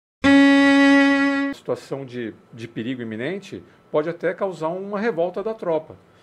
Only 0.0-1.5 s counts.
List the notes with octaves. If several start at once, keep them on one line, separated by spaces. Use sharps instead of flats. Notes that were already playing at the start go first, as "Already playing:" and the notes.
C#4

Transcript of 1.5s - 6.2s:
situação de, de perigo iminente, pode até causar uma revolta da tropa.